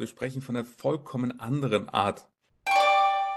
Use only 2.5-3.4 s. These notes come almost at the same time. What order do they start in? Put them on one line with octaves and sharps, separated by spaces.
G5 C#6 D5 D6